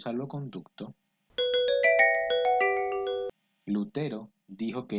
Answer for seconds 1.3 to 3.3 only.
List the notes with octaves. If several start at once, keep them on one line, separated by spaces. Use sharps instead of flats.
B4
B4
C#5
E5 B6 D7
G5 A#6 C#7
E5
B4
F#5
G4 B6 D7
F#5
G4
B4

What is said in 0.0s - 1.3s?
salvoconducto,